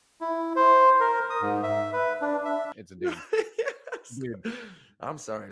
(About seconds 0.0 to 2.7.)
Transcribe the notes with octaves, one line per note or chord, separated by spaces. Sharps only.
E4
C5
A#4
D#6
G#2
E5
B4
D4
E5